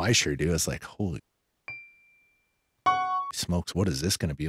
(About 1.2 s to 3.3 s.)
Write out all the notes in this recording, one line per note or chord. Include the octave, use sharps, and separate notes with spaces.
D7
F#5 C#6